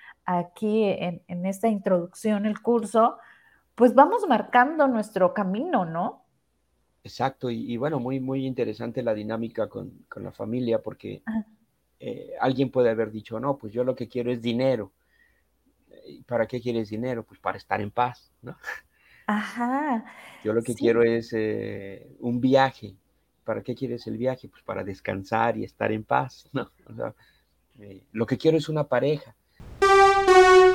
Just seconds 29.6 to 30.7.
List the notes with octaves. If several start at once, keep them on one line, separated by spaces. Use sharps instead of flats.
G4
F#4